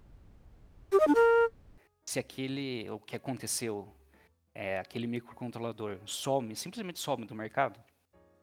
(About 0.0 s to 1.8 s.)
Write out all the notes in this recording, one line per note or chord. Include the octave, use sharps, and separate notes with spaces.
G4
D#5
D4
A#4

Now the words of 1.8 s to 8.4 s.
se aquele o que aconteceu, é, aquele microcontrolador some, simplesmente some do mercado,